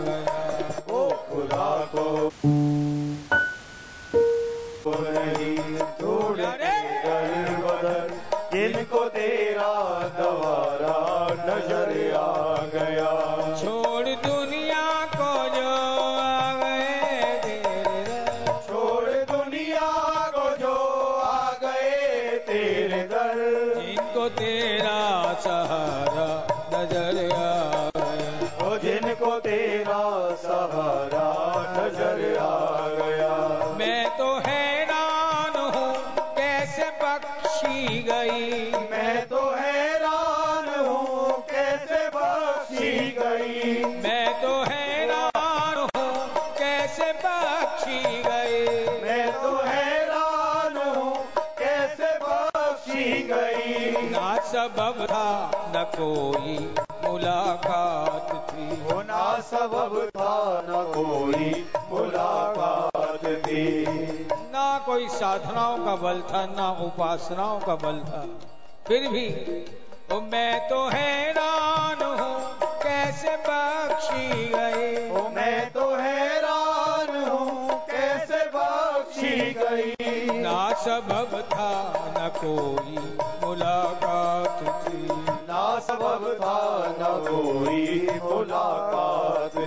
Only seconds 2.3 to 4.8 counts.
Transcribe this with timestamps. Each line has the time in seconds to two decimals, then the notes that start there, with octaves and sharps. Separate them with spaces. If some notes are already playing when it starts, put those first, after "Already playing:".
2.44 D3
3.32 F#6
4.14 A#4